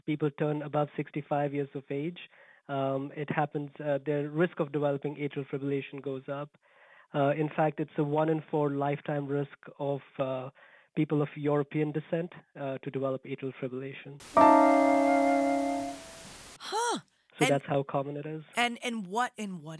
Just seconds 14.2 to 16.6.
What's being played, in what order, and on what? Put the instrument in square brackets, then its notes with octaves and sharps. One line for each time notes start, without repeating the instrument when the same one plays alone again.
[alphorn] C#4 [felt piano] D#4 A5 [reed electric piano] E5 A#5 D6 [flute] F5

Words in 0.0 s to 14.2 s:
people turn above 65 years of age. Um, it happens. Uh, the risk of developing atrial fibrillation goes up. Uh, in fact, it's a one in four lifetime risk of uh, people of European descent uh, to develop atrial fibrillation.